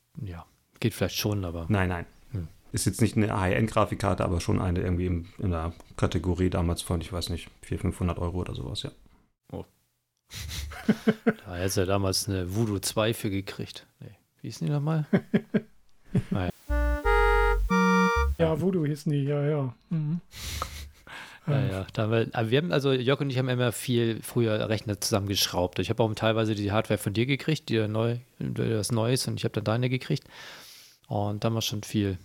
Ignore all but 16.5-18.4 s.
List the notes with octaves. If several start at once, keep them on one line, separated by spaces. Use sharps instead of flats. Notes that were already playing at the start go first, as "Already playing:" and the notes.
A#1 D4
F#1 G#4 A#4
F#3 A#4 D6
C#2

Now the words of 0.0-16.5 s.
Ja, geht vielleicht schon, aber. Nein, nein. Ist jetzt nicht eine High-End-Grafikkarte, aber schon eine irgendwie in, in der Kategorie damals von, ich weiß nicht, 400, 500 Euro oder sowas, ja. Da hättest du ja damals eine Voodoo 2 für gekriegt. Nee. Wie hieß die nochmal? naja.